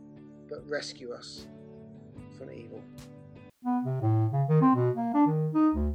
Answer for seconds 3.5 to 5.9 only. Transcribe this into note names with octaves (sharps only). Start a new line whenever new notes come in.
B3
C3
A2
C#3
D#3
C4
B2
A#3
D4
D#3
D#4
D2